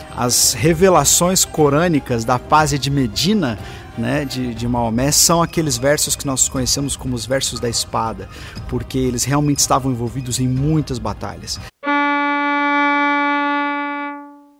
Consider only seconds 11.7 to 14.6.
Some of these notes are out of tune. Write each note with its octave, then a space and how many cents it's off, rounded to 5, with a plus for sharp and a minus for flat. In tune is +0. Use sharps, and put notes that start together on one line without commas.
D4 -35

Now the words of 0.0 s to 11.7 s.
As revelações corânicas da fase de Medina né, de, de Maomé são aqueles versos que nós conhecemos como os versos da espada, porque eles realmente estavam envolvidos em muitas batalhas.